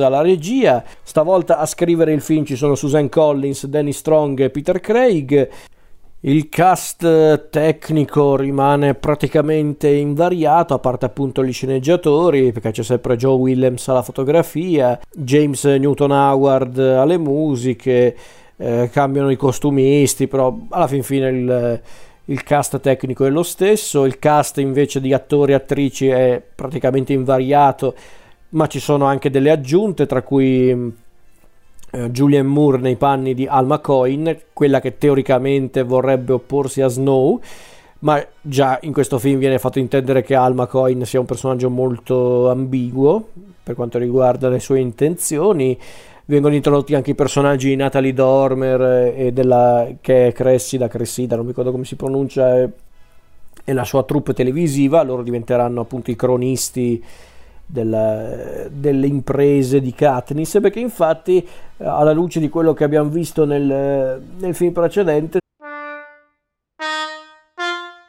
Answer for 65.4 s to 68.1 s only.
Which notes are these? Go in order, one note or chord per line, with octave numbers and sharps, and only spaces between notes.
D4
D#4
F4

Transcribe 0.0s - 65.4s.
alla regia, stavolta a scrivere il film ci sono Susan Collins, Danny Strong e Peter Craig. Il cast tecnico rimane praticamente invariato, a parte appunto gli sceneggiatori, perché c'è sempre Joe Williams alla fotografia, James Newton Howard alle musiche, eh, cambiano i costumisti, però alla fin fine il, il cast tecnico è lo stesso, il cast invece di attori e attrici è praticamente invariato, ma ci sono anche delle aggiunte, tra cui Julian Moore nei panni di Alma Coin, quella che teoricamente vorrebbe opporsi a Snow, ma già in questo film viene fatto intendere che Alma Coin sia un personaggio molto ambiguo per quanto riguarda le sue intenzioni. Vengono introdotti anche i personaggi di Natalie Dormer e della, che è Cressida, Cressida, non mi ricordo come si pronuncia, e la sua troupe televisiva, loro diventeranno appunto i cronisti della, delle imprese di Katniss perché infatti alla luce di quello che abbiamo visto nel, nel film precedente